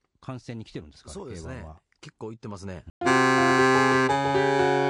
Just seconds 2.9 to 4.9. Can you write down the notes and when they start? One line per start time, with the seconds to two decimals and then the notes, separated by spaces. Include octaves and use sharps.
3.01 F4
3.06 C3 F#4
3.38 F4
3.48 F#4
3.58 G4
3.75 G#4
3.92 G4
4.09 C#3 G#4
4.25 G#4
4.35 G4
4.59 F#4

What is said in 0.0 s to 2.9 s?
観戦に来てるんですかそうですね K1 は。。結構行ってますねう。